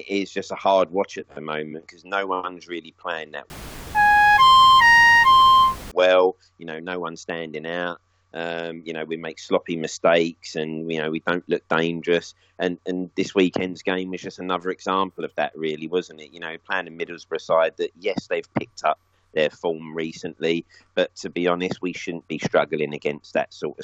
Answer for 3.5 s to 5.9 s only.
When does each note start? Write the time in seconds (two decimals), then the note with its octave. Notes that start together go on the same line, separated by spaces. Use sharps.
3.96 G#5
4.39 C6
4.81 A#5
5.25 C6